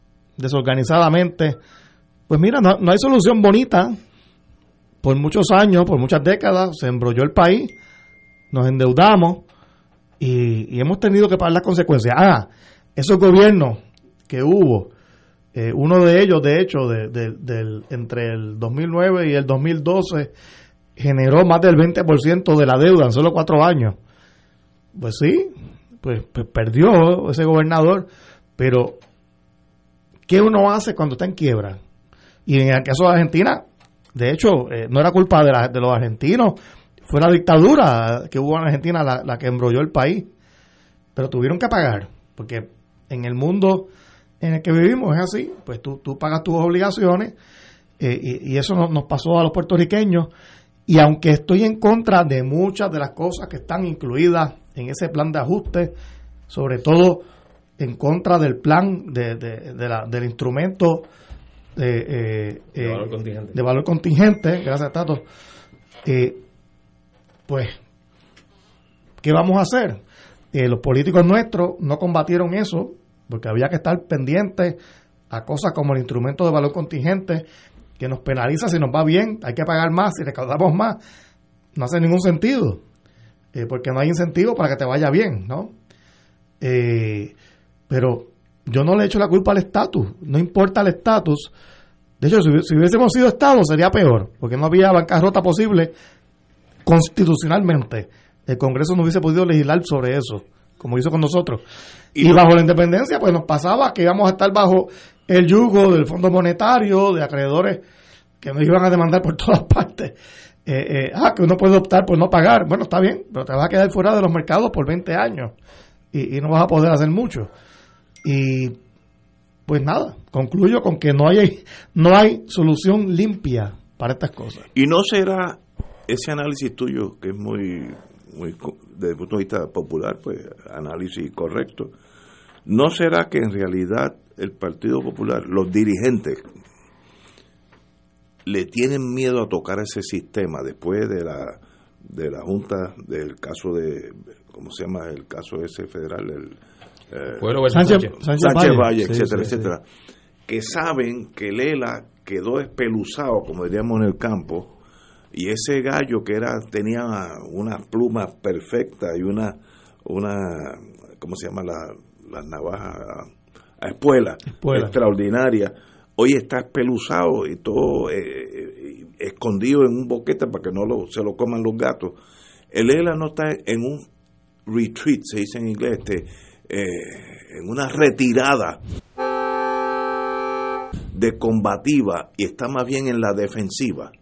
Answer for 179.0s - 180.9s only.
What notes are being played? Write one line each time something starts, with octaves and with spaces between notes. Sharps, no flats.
C4 G4 A4 G#5